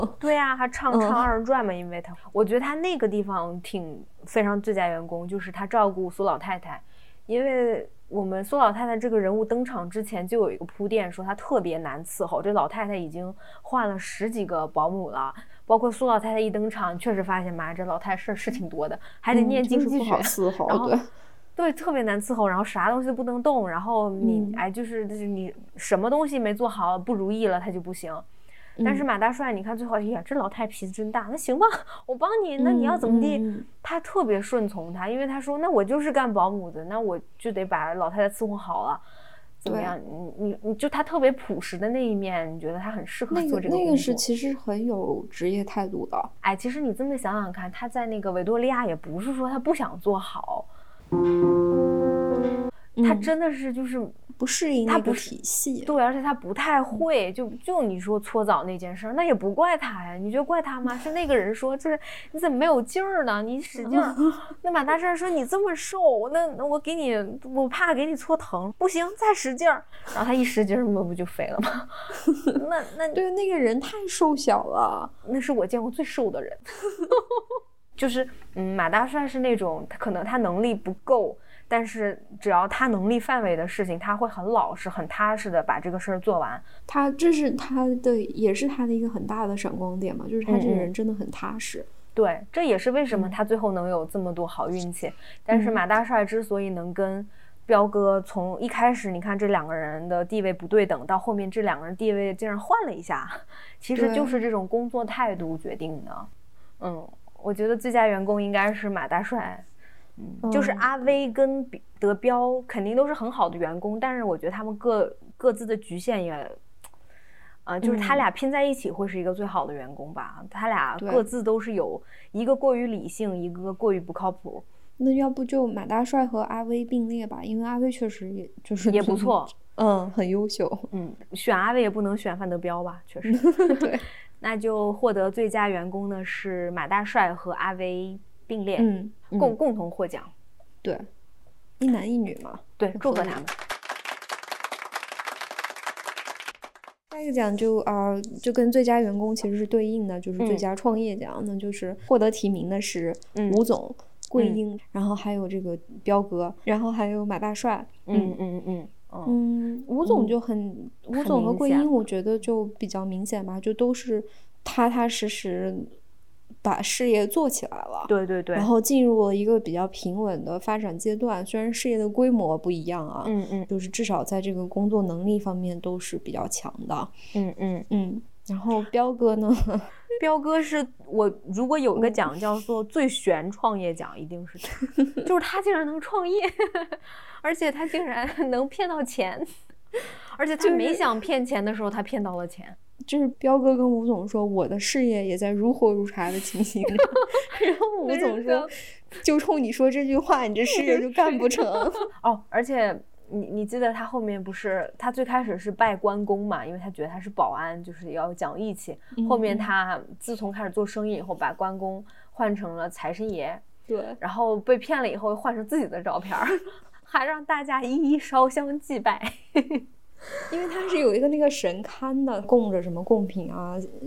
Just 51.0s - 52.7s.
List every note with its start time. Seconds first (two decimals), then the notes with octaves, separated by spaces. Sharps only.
51.12 F3
51.42 F3
51.72 C4
52.01 C4
52.31 B3